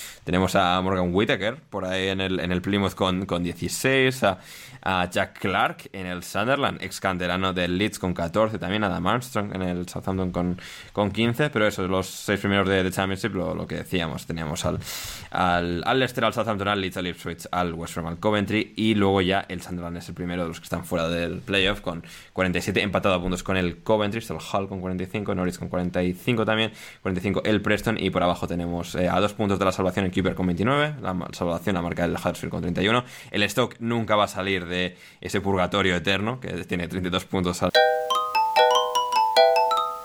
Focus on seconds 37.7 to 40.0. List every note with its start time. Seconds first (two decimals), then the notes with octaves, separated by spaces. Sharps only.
37.75 B4 D#5 G5 G6
38.10 C6
38.15 D#6
38.35 A5
38.56 B4 D#5 G5 A5
38.71 B5
38.75 C6
38.95 B5
39.12 B5
39.16 A5
39.36 B4 E5 G5
39.56 A5
39.71 E6
39.77 D#6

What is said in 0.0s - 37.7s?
Tenemos a Morgan Whittaker por ahí en el, en el Plymouth con, con 16. A, Jack Clark en el Sunderland, ex canterano del Leeds con 14. También a Adam Armstrong en el Southampton con, con 15. Pero eso, los seis primeros de, de Championship, lo, lo, que decíamos. Teníamos al, al, al Leicester, al Southampton, al Leeds, al Ipswich, al West Brom, al Coventry. Y luego ya el Sunderland es el primero de los que están fuera del playoff con 47, empatado a puntos con el Coventry, el Hull con 45, Norwich con 45 también, 45 el Preston y por abajo tenemos eh, a dos puntos de la salvación el Keeper con 29, la salvación la marca el Huddersfield con 31. El Stoke nunca va a salir de ese purgatorio eterno que tiene 32 puntos al